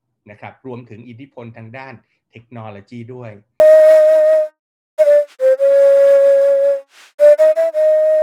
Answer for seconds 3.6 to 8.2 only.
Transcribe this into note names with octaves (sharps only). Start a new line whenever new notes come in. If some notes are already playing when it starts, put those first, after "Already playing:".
Already playing: D#5
D#5
D5
C5
C#5
D5
D#5
E5
D#5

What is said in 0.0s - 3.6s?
นะครับรวมถึงอิทธิพลทางด้านเทคโนโลยีด้วย